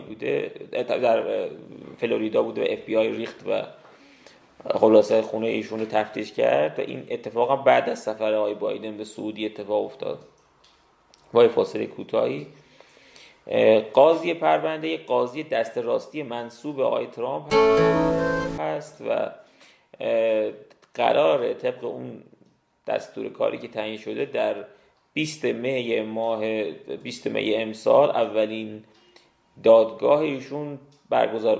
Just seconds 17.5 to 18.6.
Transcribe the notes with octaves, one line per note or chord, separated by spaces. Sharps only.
A3 C#4 A4
E3
D#4
C5